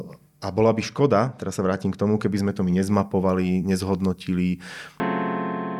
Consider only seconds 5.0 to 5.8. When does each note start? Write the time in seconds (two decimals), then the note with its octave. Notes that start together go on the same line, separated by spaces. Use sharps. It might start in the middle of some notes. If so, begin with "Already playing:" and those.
Already playing: C#3 F#3 A3 C4 F4